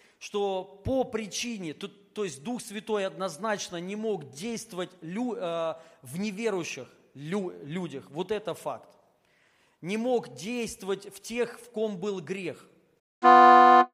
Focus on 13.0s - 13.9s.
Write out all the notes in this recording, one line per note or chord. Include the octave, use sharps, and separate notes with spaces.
B3 F4